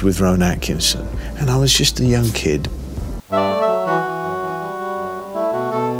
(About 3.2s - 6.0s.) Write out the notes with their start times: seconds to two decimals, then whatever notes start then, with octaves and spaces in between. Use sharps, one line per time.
3.31 G2 E5
3.37 D5
3.49 A3
3.61 E5
3.68 F#3
3.86 E3 F#4
4.05 E3
4.23 F#2
4.42 E3
4.60 G3
4.79 G3
4.98 F#2
5.16 G3
5.34 A3 E4
5.52 B2 F#4
5.71 B2 A4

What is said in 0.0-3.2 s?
with Rowan Atkinson. And I was just a young kid.